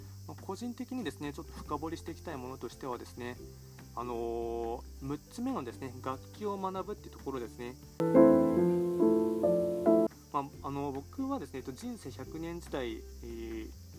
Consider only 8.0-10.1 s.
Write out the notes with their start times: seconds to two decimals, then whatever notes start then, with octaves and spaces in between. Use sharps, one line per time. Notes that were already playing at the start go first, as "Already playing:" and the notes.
Already playing: E3 A4 B4
8.14 A3 C4 E4 C5
8.57 F3
9.00 A3 E4
9.43 F3 D5
9.86 A3 E4 E5